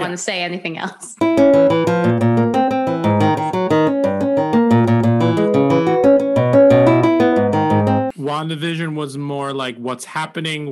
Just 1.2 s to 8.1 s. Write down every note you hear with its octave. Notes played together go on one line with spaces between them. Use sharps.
E4
C#4
E3
E3
F3
A#2
A#2
A#3
C4
C4
E3
G#2
D#3
D#3
F#3
D#3
C#4
G2
C#4
D#3
A#3
A#2
A#2
A#2
E3
G#3
C#3
E3
F#4
C#4
C#4
B2
C#4
B2
E4
E4
B3
G#2
D#3
G#2
C4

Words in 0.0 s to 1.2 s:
want to say anything else.